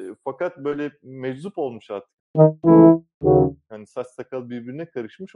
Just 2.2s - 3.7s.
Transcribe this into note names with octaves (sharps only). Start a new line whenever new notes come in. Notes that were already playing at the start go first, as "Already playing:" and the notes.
D#3 D#4
C#2 C#3 E3 F3 A3 E4
D#2 C#3 F#3